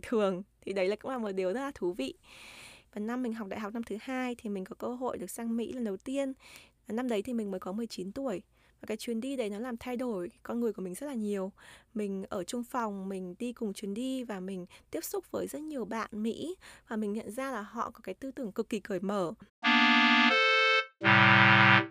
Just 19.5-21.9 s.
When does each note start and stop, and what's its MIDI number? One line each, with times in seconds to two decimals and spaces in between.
19.64 20.29 58
19.64 20.29 59
19.64 20.29 62
20.29 20.79 69
20.29 20.79 72
21.03 21.77 45
21.03 21.77 48
21.03 21.77 55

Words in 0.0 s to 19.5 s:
thường. Thì đấy là cũng là một điều rất là thú vị và năm mình học đại học năm thứ hai thì mình có cơ hội được sang Mỹ lần đầu tiên. Năm đấy thì mình mới có 19 tuổi. Và cái chuyến đi đấy nó làm thay đổi con người của mình rất là nhiều. Mình ở chung phòng mình đi cùng chuyến đi và mình tiếp xúc với rất nhiều bạn mỹ. Và mình nhận ra là họ có cái tư tưởng cực kỳ cởi mở.